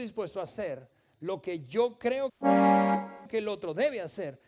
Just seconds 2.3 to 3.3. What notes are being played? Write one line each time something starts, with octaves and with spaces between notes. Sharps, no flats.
G3 A#3 C#4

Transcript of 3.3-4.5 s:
que el otro debe hacer,